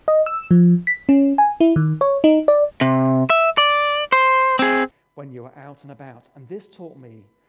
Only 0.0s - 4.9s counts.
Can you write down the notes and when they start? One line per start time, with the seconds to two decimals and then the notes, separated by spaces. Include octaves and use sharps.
0.08 D#5
0.26 E6
0.51 F3
0.87 B6
1.09 C#4
1.38 G#5
1.60 E4
1.76 D#3
2.01 C#5
2.24 D#4
2.48 D5
2.81 C3
3.30 E5
3.58 D5
4.12 C5
4.59 C4 G#4